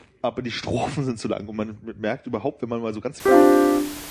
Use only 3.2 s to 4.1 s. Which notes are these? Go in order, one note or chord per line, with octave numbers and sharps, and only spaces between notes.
C4 D4 F4 G4